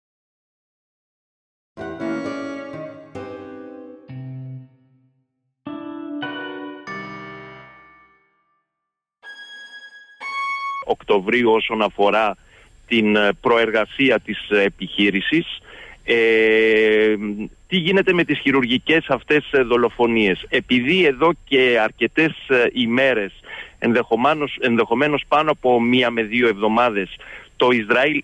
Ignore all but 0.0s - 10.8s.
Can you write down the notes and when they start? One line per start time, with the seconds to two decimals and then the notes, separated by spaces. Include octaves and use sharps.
1.77 E2 G4 F#5
2.00 E3 A#3 C#4
2.24 G#4 D5
2.73 D#3
3.15 C4 C#4 D#4 G4 B4 C5
4.09 C3
5.67 D4 E4
6.22 D4 F#4 A#4 B4 F#5
6.87 C2 D#3 G3 D6 A6 C#7
9.24 G#6
10.21 C#6